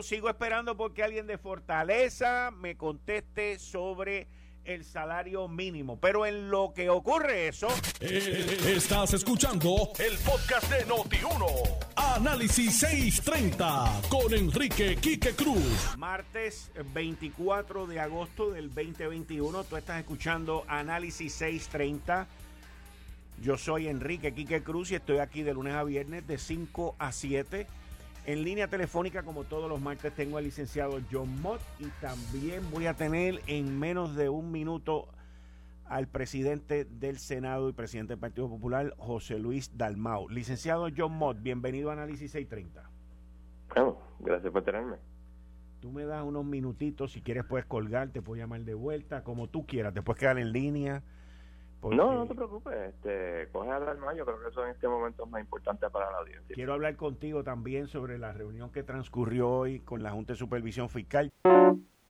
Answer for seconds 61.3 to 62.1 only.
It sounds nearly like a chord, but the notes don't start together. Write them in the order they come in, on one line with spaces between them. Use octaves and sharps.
F#3 F4 D4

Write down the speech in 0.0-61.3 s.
Sigo esperando porque alguien de Fortaleza me conteste sobre el salario mínimo. Pero en lo que ocurre eso... Eh, estás escuchando el podcast de Noti1. Análisis 630 con Enrique Quique Cruz. Martes 24 de agosto del 2021. Tú estás escuchando Análisis 630. Yo soy Enrique Quique Cruz y estoy aquí de lunes a viernes de 5 a 7 en línea telefónica, como todos los martes, tengo al licenciado John Mott y también voy a tener en menos de un minuto al presidente del Senado y presidente del Partido Popular, José Luis Dalmau. Licenciado John Mott, bienvenido a Análisis 630. Bueno, gracias por tenerme. Tú me das unos minutitos, si quieres puedes colgar, te puedo llamar de vuelta, como tú quieras, te puedes quedar en línea. No, no te preocupes, este, coge a más, yo creo que eso en este momento es más importante para la audiencia. Quiero hablar contigo también sobre la reunión que transcurrió hoy con la Junta de Supervisión Fiscal.